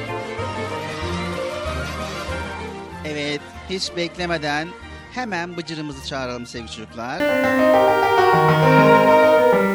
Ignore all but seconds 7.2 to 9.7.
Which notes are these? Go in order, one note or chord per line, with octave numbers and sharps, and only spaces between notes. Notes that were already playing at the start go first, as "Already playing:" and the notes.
Already playing: D4
C4
C4
D#4
G4 A#4
G4
G4
F#4
D#3
D#3
C4 A#4
G#3
C4
D#4 A#4
D#4
B3
G3